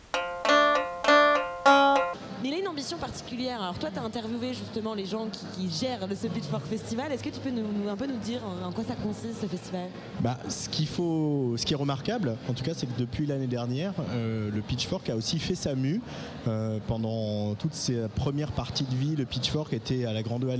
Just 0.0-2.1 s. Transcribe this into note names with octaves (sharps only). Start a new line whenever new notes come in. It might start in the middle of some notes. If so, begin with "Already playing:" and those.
F3
A3 D4
F3
A3 D4
F3
G#3 C#4
F3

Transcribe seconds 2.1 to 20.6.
Mais il a une ambition particulière. Alors toi, tu as interviewé justement les gens qui, qui gèrent le, ce Pitchfork Festival. Est-ce que tu peux nous, nous- un peu nous dire en, en quoi ça consiste ce festival? Bah, ce faut, ce qui est remarquable, en tout cas, c'est que depuis l'année dernière, euh, le Pitchfork a aussi fait sa mue. Euh, pendant toute ses premières parties de vie, le Pitchfork était à la Grande Halle